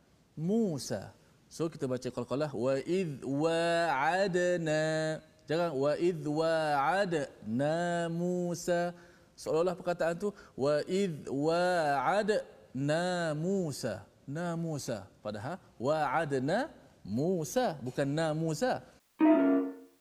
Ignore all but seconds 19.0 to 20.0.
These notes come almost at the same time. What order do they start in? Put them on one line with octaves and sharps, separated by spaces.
D#4 E5 F4 C#4 A#4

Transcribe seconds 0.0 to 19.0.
Musa. So kita baca qalqalah wa id wa adna. Jangan wa id wa adna Musa. Seolah-olah perkataan tu wa id wa'adna Musa. Na Musa. Padahal wa'adna Musa bukan na Musa.